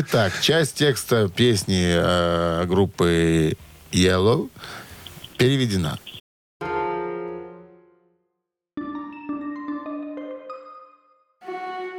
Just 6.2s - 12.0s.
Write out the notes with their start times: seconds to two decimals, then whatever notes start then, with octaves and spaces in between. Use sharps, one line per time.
6.61 F3 F#3 G#4 A#4 A5
8.77 D4
8.95 A#5
9.13 E7
9.29 D4
9.41 A#6
9.56 C6
9.68 D4
9.86 D#5
10.03 D#5
10.17 C5
10.31 C5
10.50 D#6
11.44 F#4